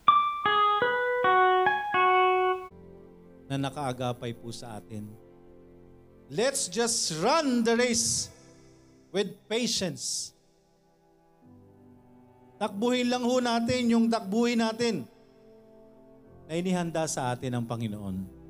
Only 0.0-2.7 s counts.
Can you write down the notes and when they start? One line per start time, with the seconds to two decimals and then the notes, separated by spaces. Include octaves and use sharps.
0.08 D6
0.46 G#4
0.82 B4
1.24 F#4
1.66 G#5
1.94 F#4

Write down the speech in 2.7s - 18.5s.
na nakaagapay po sa atin. Let's just run the race with patience. Takbuhin lang ho natin yung takbuhin natin na inihanda sa atin ng Panginoon.